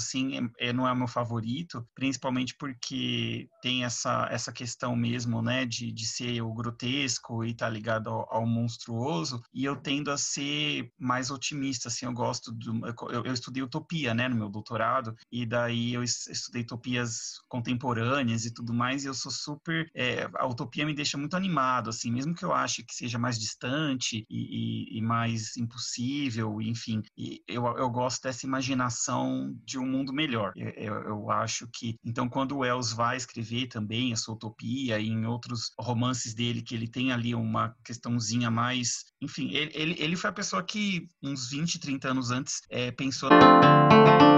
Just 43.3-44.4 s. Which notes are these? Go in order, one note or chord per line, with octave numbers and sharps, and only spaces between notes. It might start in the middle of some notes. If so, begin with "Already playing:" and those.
Already playing: F3 A3 D4 F4 G4
C4
D3 C4
A3
F3 A3
D4